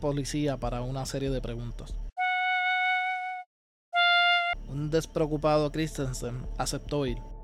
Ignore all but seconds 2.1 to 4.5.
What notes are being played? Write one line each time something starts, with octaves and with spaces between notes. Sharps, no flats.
F#5
F5